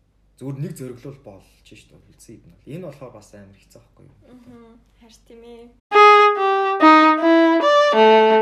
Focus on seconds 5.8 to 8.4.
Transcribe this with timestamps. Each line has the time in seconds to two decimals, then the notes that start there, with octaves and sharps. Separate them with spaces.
5.93 G#4
6.38 G4
6.81 D#4
7.20 E4
7.62 D5
7.95 A3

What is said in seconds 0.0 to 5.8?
зүгээр нэг зөриглөл болж шүү дээ үлдсэн юм бол. Энэ болохоор бас амар хэцүү байхгүй юу? Аа харж тийм ээ.